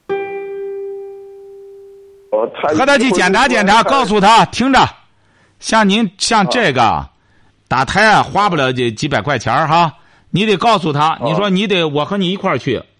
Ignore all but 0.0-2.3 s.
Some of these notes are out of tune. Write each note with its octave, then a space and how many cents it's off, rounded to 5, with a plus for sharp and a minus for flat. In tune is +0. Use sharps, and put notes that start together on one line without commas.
G4 +15